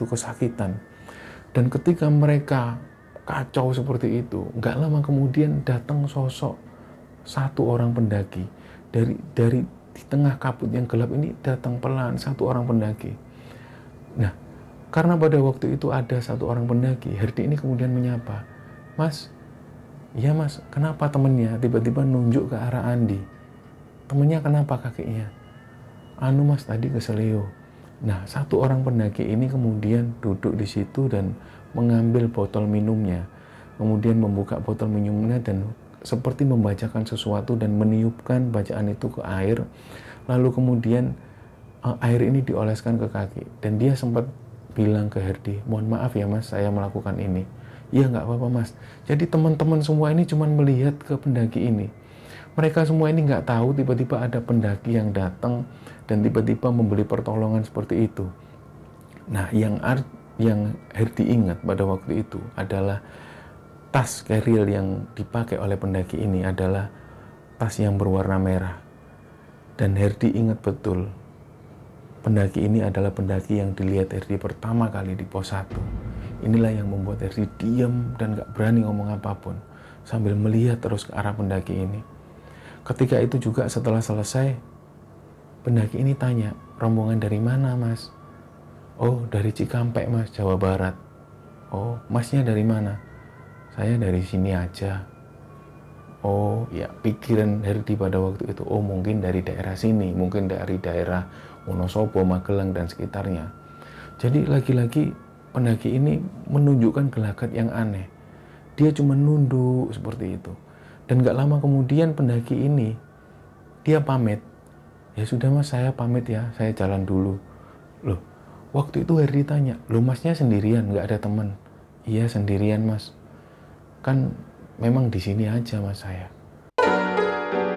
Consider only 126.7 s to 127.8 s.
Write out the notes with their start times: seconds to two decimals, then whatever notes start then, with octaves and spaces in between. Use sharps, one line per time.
126.78 B4
126.83 F#3 B3 D4 A#4
127.17 G#4
127.52 F#3 B3 D4 G4